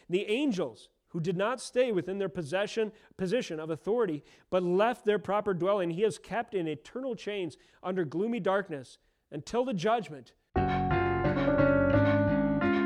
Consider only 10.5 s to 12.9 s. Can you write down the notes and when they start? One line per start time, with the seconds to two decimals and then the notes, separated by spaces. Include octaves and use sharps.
10.56 F#1 F#2 C#3 F#4
10.90 F#1 F#2 C#3 F4
11.24 F#1 F#2 C#3 D4
11.36 C#4
11.47 D4
11.58 F#1 F#2 C#3 C#4
11.93 G#1 G#2 G#3 C#4 D4
12.27 G#1 G#2 G#3 C#4
12.61 G#3 C#4 F4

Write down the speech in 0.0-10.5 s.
The angels who did not stay within their possession position of authority, but left their proper dwelling, he is kept in eternal chains under gloomy darkness until the judgment